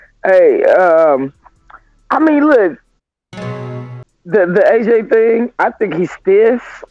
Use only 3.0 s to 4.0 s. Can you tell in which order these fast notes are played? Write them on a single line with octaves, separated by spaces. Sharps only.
F#3 G#3 B2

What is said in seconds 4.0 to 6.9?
the the AJ thing. I think he's stiff.